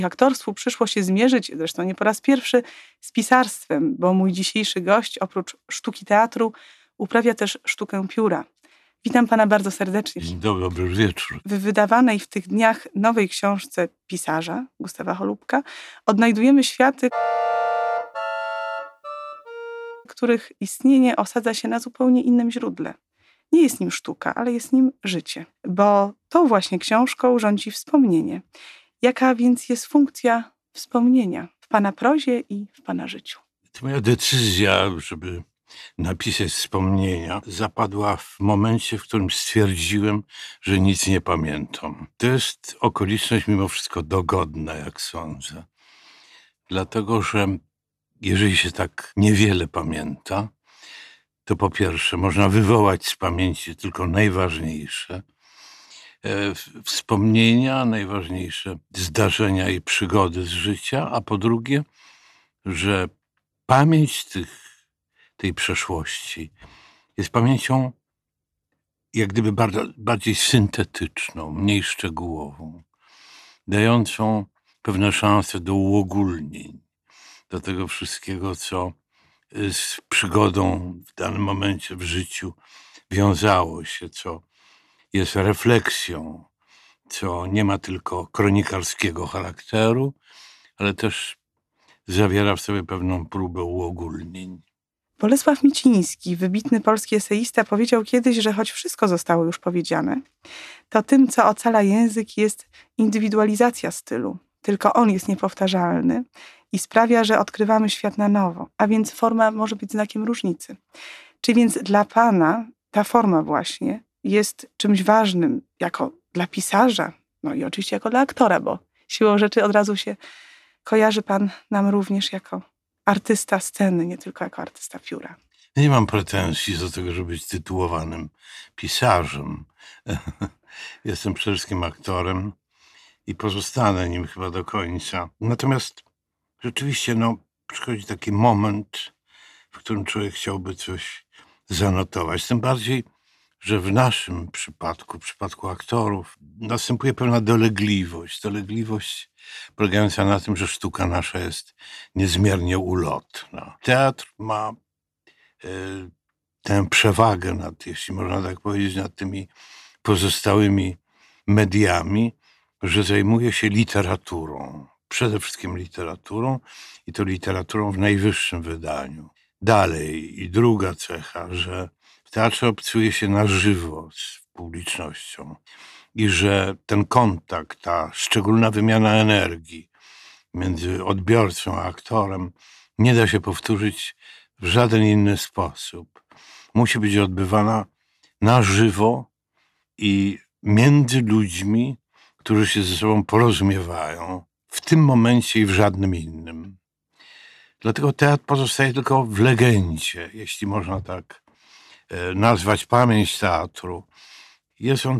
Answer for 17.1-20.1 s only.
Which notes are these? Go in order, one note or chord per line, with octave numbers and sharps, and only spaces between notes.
A#4 B4 D5 D#5 F5 A5
C#5 E5 A5 F6
D5 E6
A#4